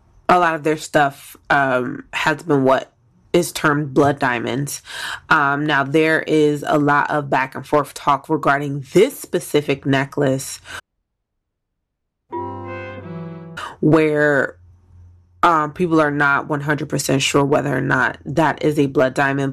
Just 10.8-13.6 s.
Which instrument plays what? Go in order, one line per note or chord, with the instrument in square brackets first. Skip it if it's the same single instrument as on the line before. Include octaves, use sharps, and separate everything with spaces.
[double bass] G2 C4 [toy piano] F4 G4
[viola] B3 C5
[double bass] E3 [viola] F#3 E4